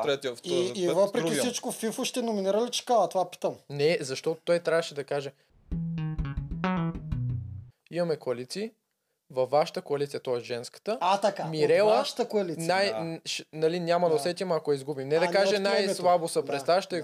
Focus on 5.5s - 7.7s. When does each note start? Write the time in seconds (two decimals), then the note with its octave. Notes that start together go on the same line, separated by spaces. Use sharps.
5.72 E3
5.98 D#3
6.19 D#3
6.25 C#3
6.37 C#3
6.51 E3
6.64 F#3
6.77 E3
6.95 D#3
7.12 B2
7.29 F#2